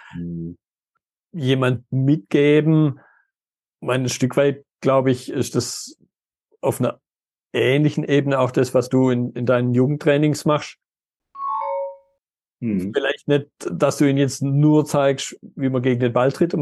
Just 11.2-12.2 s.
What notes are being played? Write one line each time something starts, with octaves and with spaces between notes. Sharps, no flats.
C#6
C6
A5
A#5
C#5